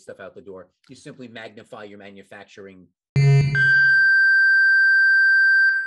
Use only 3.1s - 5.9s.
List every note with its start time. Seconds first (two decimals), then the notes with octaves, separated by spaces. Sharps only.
3.16 C#3
3.55 G6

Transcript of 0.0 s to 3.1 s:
stuff out the door. You simply magnify your manufacturing